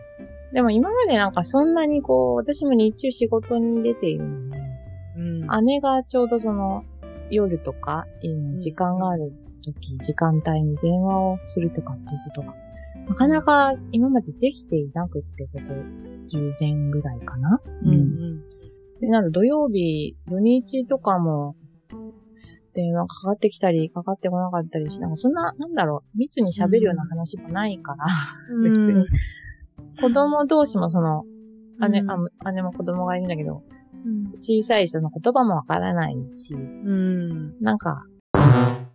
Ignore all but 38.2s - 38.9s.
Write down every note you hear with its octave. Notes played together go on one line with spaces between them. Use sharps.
G2
D3
B2